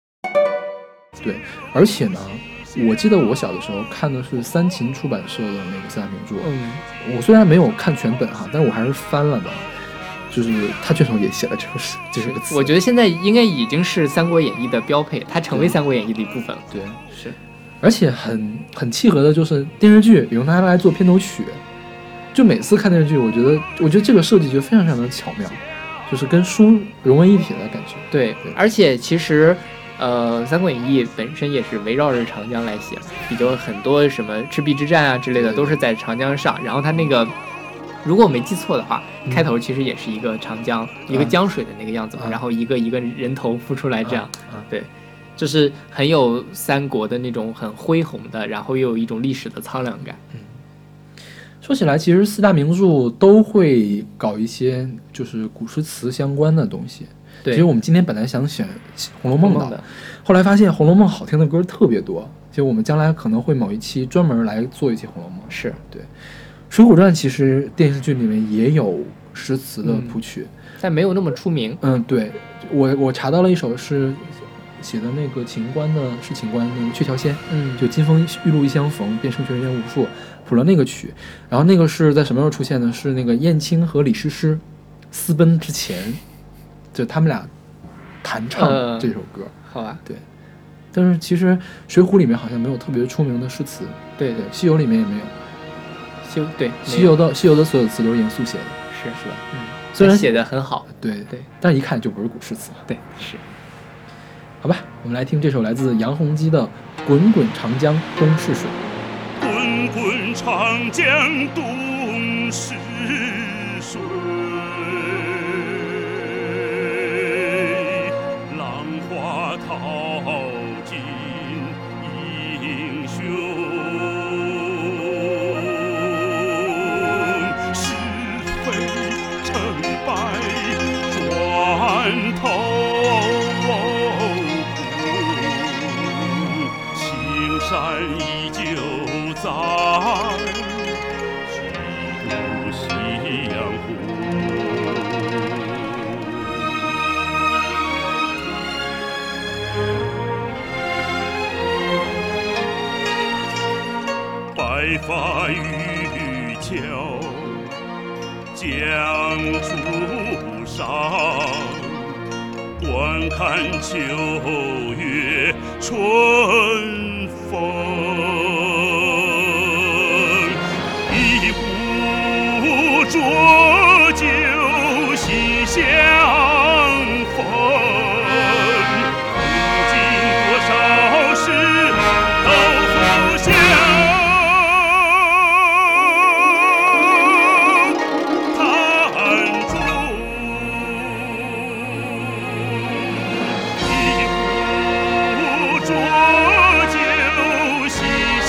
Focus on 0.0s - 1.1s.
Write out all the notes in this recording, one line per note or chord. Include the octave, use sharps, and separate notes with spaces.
F#5
D5
B4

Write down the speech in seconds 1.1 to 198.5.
对，而且呢，我记得我小的时候看的是三秦出版社的那个四大名著，嗯，我虽然没有看全本哈，但是我还是翻了的。就是他卷首也写了这首诗，这首词。我觉得现在应该已经是《三国演义》的标配，它成为《三国演义》的一部分了。对，是，而且很很契合的就是电视剧用它来做片头曲，就每次看电视剧，我觉得我觉得这个设计就非常非常的巧妙，就是跟书融为一体的感觉。对对，而且其实，呃，《三国演义》本身也是围绕着长江来写，比较很多什么赤壁之战啊之类的都是在长江上。然后它那个，如果我没记错的话，嗯。开头其实也是一个长江，一个啊江水的那个样子嘛，啊然后一个一个人头浮出来这样，啊，对，就是很有三国的那种很恢宏的，然后又有一种历史的苍凉感。嗯。说起来，其实四大名著都会搞一些就是古诗词相关的东西。对，其实我们今天本来想选《红楼梦》的，后来发现《红楼梦》好听的歌特别多，其实我们将来可能会某一期专门来做一期《红楼梦》。是《水浒传》其实电视剧里面也有诗词的谱曲，但没有那么出名。嗯，对我我查到了一首是写的那个秦观的，是秦观那个《鹊桥仙》，嗯，就金风玉露一相逢，便胜却人无数，谱了那个曲。然后那个是在什么时候出现的？是那个燕青和李师师私奔之前，就他们俩弹唱呃这首歌。好吧，对但是其实《水浒》里面好像没有特别出名的诗词，对对，《西游》里面也没有，西游对《西游》的《西游》的所有词都是严肃写的，是是吧？嗯，虽然写的很好，对对，但一看就不是古诗词。对是。好吧，我们来听这首来自杨洪基的《滚滚长江东逝水》。滚滚长江东逝把渔樵江渚上，观看秋月春风。